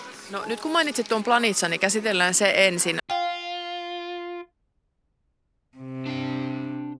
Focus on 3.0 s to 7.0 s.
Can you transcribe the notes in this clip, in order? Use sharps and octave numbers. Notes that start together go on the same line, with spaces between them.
F4 F5 G5
C3
D4 G5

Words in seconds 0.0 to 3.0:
No nyt kun mainitsit tuon Planitsa, niin käsitellään se ensin.